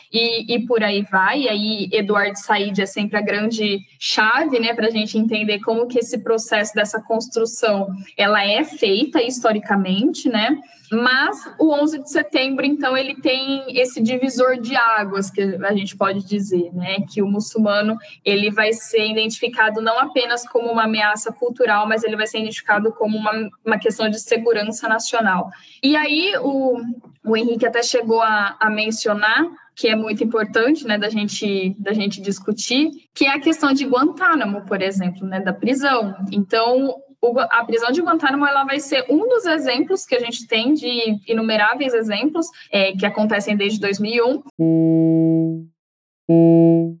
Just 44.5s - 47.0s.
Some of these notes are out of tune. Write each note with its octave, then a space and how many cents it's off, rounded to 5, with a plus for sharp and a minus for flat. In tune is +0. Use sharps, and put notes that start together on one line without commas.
E3 -25
E3 +15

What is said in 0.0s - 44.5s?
e, e por aí vai. E aí Eduardo Said é sempre a grande chave, né, para a gente entender como que esse processo dessa construção ela é feita historicamente, né? Mas o 11 de setembro, então, ele tem esse divisor de águas, que a gente pode dizer, né? Que o muçulmano, ele vai ser identificado não apenas como uma ameaça cultural, mas ele vai ser identificado como uma, uma questão de segurança nacional. E aí, o, o Henrique até chegou a, a mencionar que é muito importante, né, da gente, da gente discutir, que é a questão de Guantánamo, por exemplo, né, da prisão. Então, a prisão de Guantánamo ela vai ser um dos exemplos que a gente tem de inumeráveis exemplos é, que acontecem desde 2001